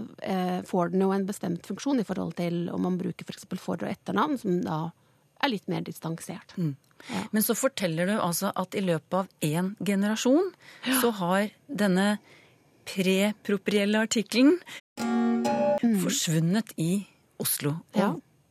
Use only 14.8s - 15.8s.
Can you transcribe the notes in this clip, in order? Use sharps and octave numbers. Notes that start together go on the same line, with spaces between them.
C#3 A#3 F#4
D2 G#2 D4 G#5